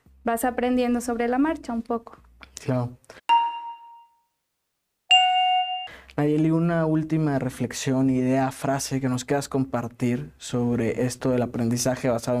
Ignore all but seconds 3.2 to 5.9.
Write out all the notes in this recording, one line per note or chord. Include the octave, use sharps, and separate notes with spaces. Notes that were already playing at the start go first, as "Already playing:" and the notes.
A#5
F#5 F7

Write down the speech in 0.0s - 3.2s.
vas aprendiendo sobre la marcha un poco. Claro.